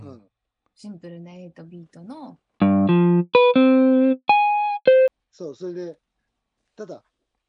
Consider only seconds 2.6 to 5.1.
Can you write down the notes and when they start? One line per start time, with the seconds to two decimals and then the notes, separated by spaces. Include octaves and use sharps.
2.62 G2
2.89 F3
3.35 B4
3.56 C4
4.29 G#5
4.87 C5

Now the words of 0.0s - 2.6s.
うんん。シンプルな8ビートの、